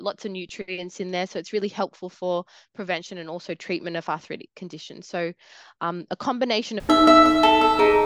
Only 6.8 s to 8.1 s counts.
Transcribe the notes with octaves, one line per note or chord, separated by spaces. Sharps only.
D#4 E5
E5
E5
A4
E5
D#4 G#4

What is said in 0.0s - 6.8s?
lots of nutrients in there. So it's really helpful for prevention and also treatment of arthritic conditions. So um, a combination